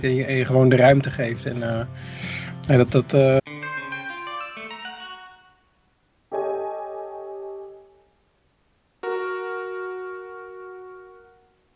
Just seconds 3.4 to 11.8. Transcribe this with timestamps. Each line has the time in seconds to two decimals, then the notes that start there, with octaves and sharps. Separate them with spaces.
3.47 D3
3.63 C5
3.77 C#3
3.92 G5
4.10 F4
4.27 D5
4.41 E6
4.57 A3
4.71 A#5
4.85 F#5
5.00 F#4
6.32 G4 A4 C#5 D#5 G#5
9.03 F#4 A#4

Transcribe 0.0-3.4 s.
en je, gewoon de ruimte geeft. En, uh, en dat, dat